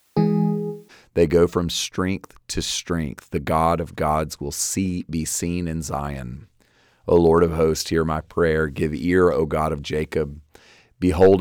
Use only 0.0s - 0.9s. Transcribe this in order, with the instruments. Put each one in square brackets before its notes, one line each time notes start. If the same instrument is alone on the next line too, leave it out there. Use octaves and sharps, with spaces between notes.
[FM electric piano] E3 G#3 G#4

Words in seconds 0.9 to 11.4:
They go from strength to strength. The God of gods will see be seen in Zion. O Lord of hosts, hear my prayer. Give ear, O God of Jacob. Behold